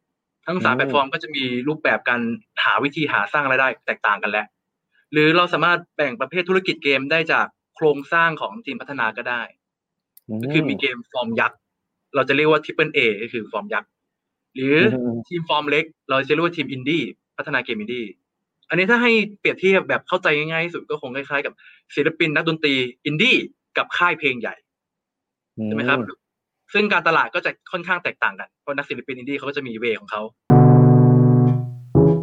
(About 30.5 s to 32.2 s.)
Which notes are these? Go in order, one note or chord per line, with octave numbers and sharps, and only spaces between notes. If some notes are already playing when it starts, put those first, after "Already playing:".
Already playing: B2 D3
C#3 E3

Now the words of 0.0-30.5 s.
ทั้งสามอืมแพลตฟอร์มก็จะมีรูปแบบการหาวิธีหาสร้างรายได้แตกต่างกันแล้วหรือเราสามารถแบ่งประเภทธุรกิจเกมได้จากโครงสร้างของทีมพัฒนาก็ได้ก็คือมีเกมฟอร์มยักษ์ เราจะเรียกว่า Triple A ก็คือฟอร์มยักษ์ หรืออืมทีมฟอร์มเล็ก เราจะเรียกว่าทีมอินดี้พัฒนาเกมอินดี้อันนี้ถ้าให้เปรียบเทียบแบบเข้าใจง่ายๆที่สุดก็คงคล้ายๆกับศิลปินนักดนตรีอินดี้กับค่ายเพลงใหญ่ใช่ไหมครับ ซึ่งการตลาดก็จะค่อนข้างแตกต่างกันเพราะนักศิลปินอินดี้เขาก็จะมี way ของเขา